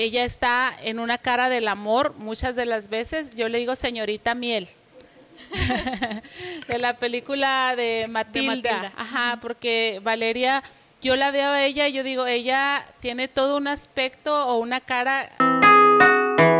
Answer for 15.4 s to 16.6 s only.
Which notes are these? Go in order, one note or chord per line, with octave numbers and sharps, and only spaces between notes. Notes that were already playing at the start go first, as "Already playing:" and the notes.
Already playing: E3 C4
G#4
F#4
E3